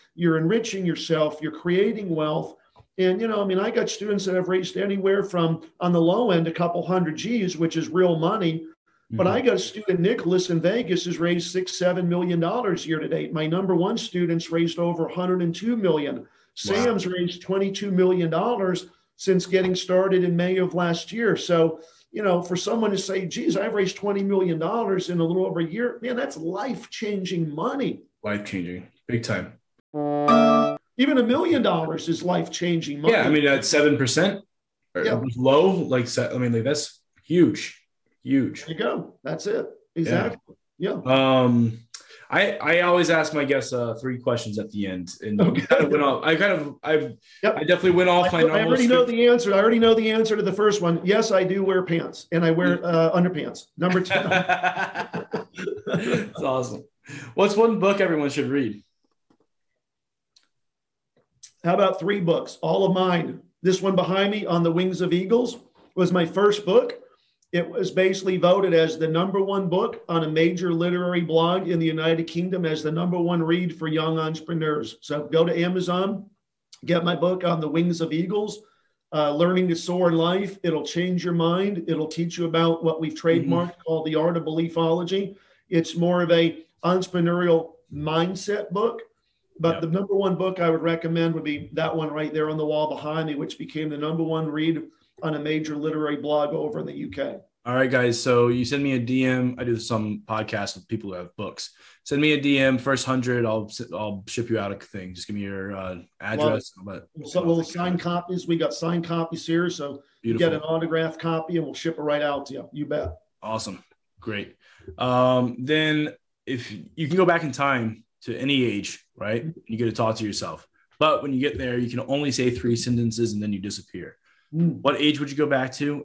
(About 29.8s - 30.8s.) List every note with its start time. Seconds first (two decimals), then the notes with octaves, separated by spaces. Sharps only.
29.95 D3
30.28 A#3 E5 D6